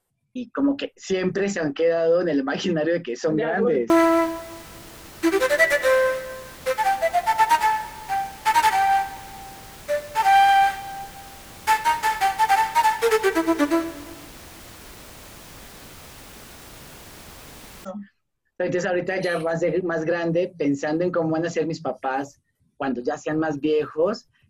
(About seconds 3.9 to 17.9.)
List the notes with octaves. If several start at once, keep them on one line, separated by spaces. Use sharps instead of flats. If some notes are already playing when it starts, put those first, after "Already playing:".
Already playing: E4
E4
G4
C5
D5
E5
D5
C5
C5
A5
G5
E5
F5
A5
A5
A#5
A5
G5
A5
A#5
A5
G5
D5
A5
G5
A5
A#5
A5
G5
A5
G5
A5
A#5
A5
A#4
A4
G4
E4
E4
D4
E4